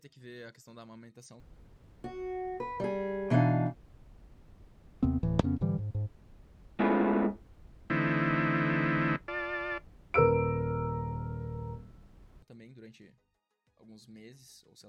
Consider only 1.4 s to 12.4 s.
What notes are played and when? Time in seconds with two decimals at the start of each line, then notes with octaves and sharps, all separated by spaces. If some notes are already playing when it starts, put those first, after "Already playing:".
2.04 F#4
2.60 B4
2.80 G3 G#4
3.30 B2 E3 D4 D#4 F5
5.03 D#2 C3 B3 C4
5.23 D1 A2 E3
5.43 F2 C#3 B3 C#4
5.61 G#2 D3 E3 G3
5.78 G#2
5.95 G#2
6.79 G#3 A3 B3 C#4 E4 F4
7.90 D3 E3 A3 C4 D#4 E4
9.28 F4 D5 A5
10.14 D#1 A#4 B4 E6 D7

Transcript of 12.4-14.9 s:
também durante alguns meses, ou sei